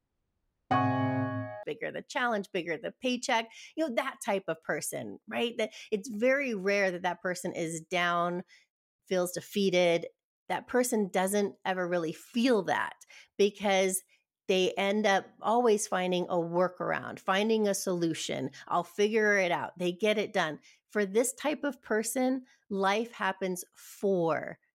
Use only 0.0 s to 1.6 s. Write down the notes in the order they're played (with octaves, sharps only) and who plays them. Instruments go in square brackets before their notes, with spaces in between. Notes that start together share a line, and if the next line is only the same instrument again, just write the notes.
[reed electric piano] A2 C4 [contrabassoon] C3 [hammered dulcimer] D#5 G#5 [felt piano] F#5 C#6